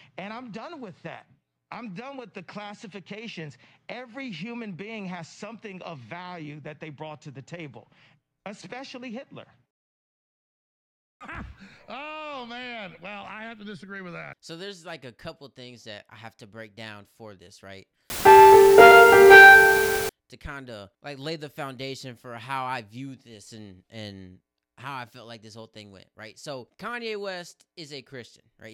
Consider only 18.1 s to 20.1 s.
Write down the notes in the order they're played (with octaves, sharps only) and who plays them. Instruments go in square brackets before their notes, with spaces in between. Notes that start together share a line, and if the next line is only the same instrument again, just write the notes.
[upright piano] G4 [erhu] A5
[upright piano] A4
[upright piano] A#4 [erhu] F5
[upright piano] G4
[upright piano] A4 [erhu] G5